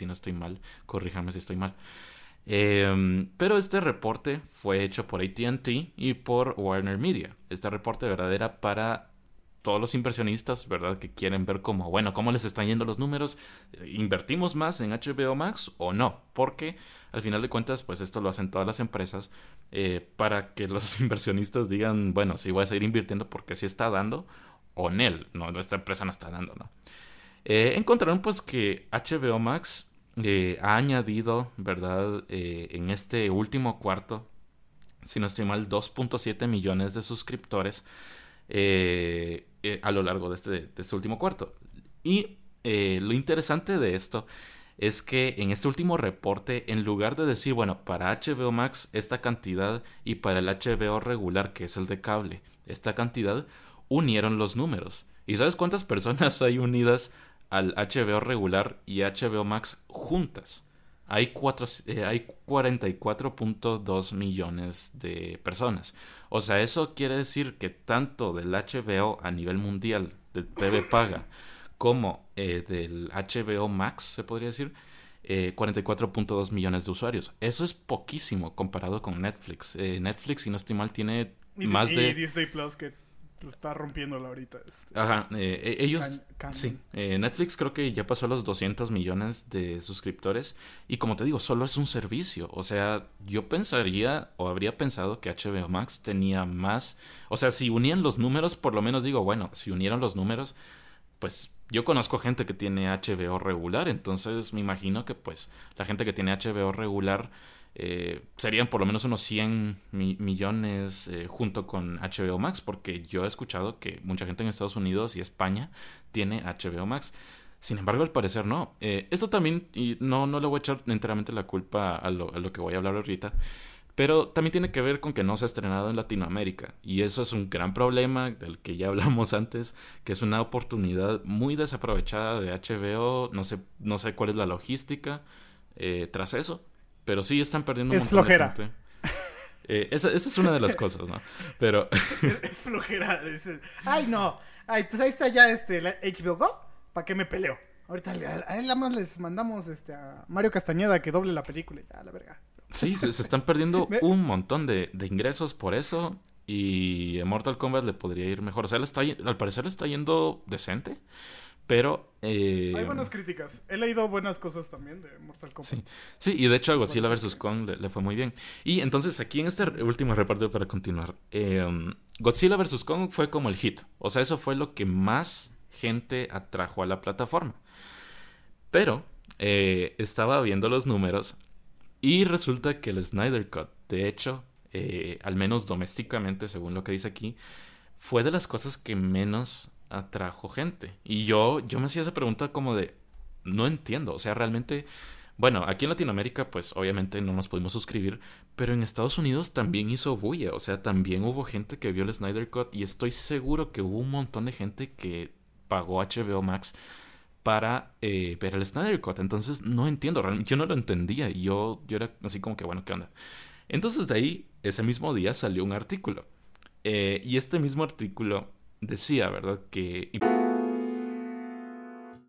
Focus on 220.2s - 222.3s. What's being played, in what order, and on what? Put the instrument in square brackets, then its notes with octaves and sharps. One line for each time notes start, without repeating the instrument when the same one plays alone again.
[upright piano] A3 B3 F4 F#4 G#4